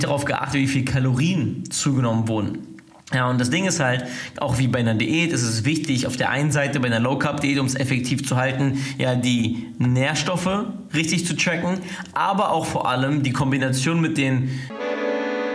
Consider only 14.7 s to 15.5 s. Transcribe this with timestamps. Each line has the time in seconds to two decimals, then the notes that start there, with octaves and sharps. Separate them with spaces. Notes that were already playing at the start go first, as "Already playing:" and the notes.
Already playing: A3 C#4 G#4 C#5
14.80 B3 D4
14.95 B3 D4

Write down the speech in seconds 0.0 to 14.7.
darauf geachtet, wie viel Kalorien zugenommen wurden. Ja, und das Ding ist halt, auch wie bei einer Diät, ist es wichtig, auf der einen Seite bei einer Low-Carb-Diät, um es effektiv zu halten, ja, die Nährstoffe richtig zu tracken, aber auch vor allem die Kombination mit den